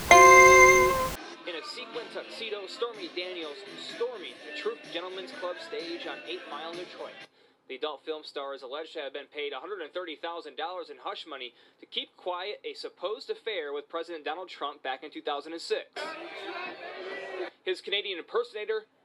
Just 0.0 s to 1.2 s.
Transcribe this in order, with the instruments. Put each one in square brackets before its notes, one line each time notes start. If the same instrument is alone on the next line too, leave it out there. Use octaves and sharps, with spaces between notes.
[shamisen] F4 [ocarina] F#4 [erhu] C5 [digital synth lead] C7